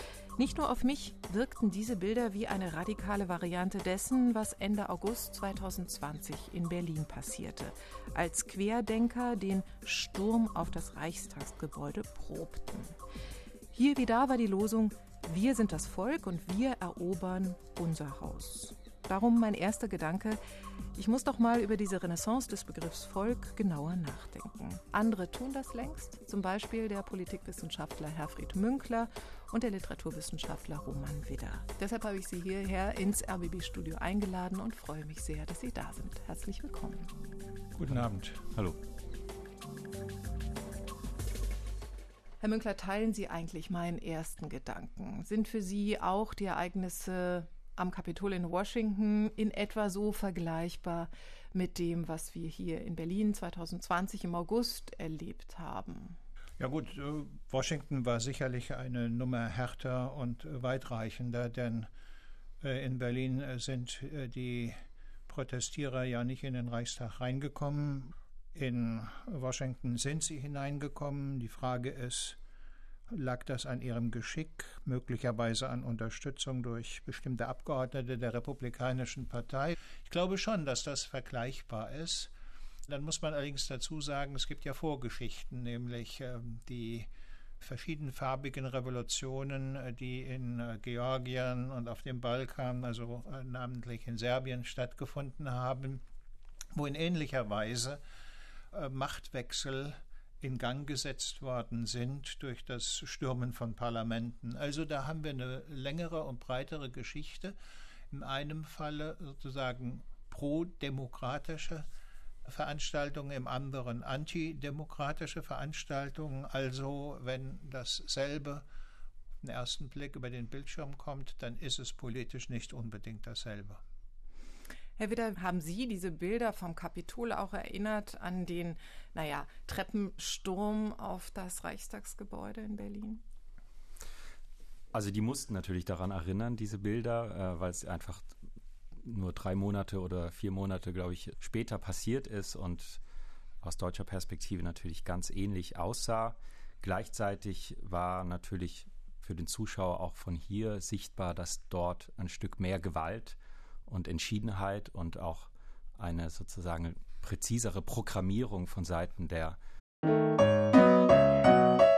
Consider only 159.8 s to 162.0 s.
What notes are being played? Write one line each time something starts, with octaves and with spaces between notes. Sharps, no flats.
D#3 A3
G#2 C#5
F#3 B3 D#5
C#2 C#5 E5
B2 F#3 D#5 F#5
C#5 E5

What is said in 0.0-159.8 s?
Nicht nur auf mich wirkten diese Bilder wie eine radikale Variante dessen, was Ende August 2020 in Berlin passierte, als Querdenker den Sturm auf das Reichstagsgebäude probten. Hier wie da war die Losung Wir sind das Volk und wir erobern unser Haus. Darum mein erster Gedanke, ich muss doch mal über diese Renaissance des Begriffs Volk genauer nachdenken. Andere tun das längst, zum Beispiel der Politikwissenschaftler Herfried Münkler und der Literaturwissenschaftler Roman Widder. Deshalb habe ich Sie hierher ins RBB-Studio eingeladen und freue mich sehr, dass Sie da sind. Herzlich willkommen. Guten Abend. Hallo. Herr Münkler, teilen Sie eigentlich meinen ersten Gedanken? Sind für Sie auch die Ereignisse am Kapitol in Washington in etwa so vergleichbar mit dem, was wir hier in Berlin 2020 im August erlebt haben. Ja gut, äh, Washington war sicherlich eine Nummer härter und weitreichender, denn äh, in Berlin äh, sind die Protestierer ja nicht in den Reichstag reingekommen. In Washington sind sie hineingekommen. Die Frage ist, Lag das an ihrem Geschick, möglicherweise an Unterstützung durch bestimmte Abgeordnete der Republikanischen Partei? Ich glaube schon, dass das vergleichbar ist. Dann muss man allerdings dazu sagen, es gibt ja Vorgeschichten, nämlich äh, die verschiedenfarbigen Revolutionen, äh, die in äh, Georgien und auf dem Balkan, also äh, namentlich in Serbien stattgefunden haben, wo in ähnlicher Weise Machtwechsel in Gang gesetzt worden sind durch das Stürmen von Parlamenten. Also da haben wir eine längere und breitere Geschichte. In einem Falle sozusagen pro-demokratische Veranstaltungen, im anderen antidemokratische Veranstaltungen. Also wenn dasselbe den ersten Blick über den Bildschirm kommt, dann ist es politisch nicht unbedingt dasselbe. Herr Widder, haben Sie diese Bilder vom Kapitol auch erinnert an den, naja, Treppensturm auf das Reichstagsgebäude in Berlin? Also die mussten natürlich daran erinnern, diese Bilder, äh, weil es einfach nur drei Monate oder vier Monate, glaube ich, später passiert ist und aus deutscher Perspektive natürlich ganz ähnlich aussah. Gleichzeitig war natürlich für den Zuschauer auch von hier sichtbar, dass dort ein Stück mehr Gewalt und Entschiedenheit und auch eine sozusagen präzisere Programmierung von Seiten der